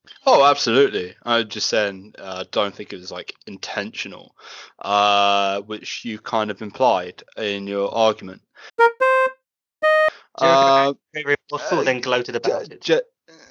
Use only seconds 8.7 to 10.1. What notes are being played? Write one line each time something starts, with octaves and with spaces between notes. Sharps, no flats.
A#4
C5
D#5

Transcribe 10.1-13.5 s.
Uh, remorseful, uh, then gloated about it. J-